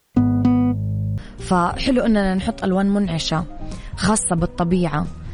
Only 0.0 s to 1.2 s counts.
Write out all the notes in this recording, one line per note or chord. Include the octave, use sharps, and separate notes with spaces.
G#1 G#2 B3
B3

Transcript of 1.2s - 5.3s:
فحلو أننا نحط ألوان منعشة خاصة بالطبيعة